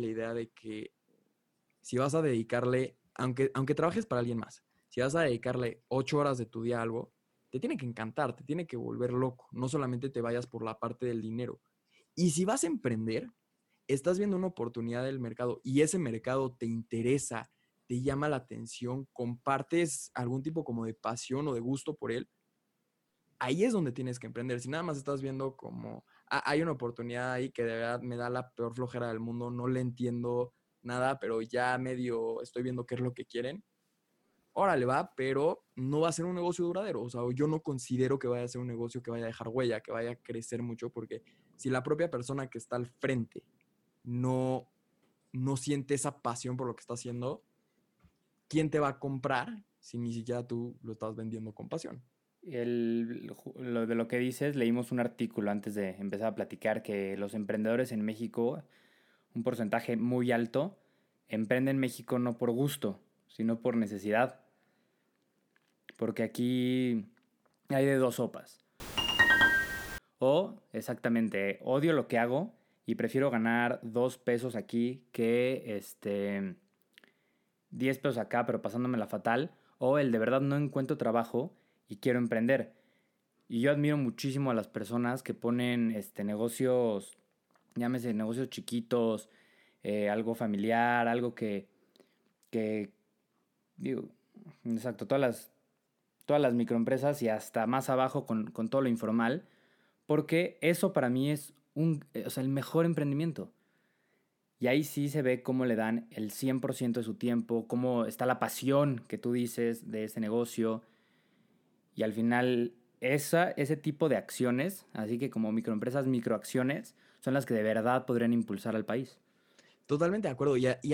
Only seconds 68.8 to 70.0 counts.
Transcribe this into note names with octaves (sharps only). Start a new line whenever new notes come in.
F7
F7
A#6
G6
G6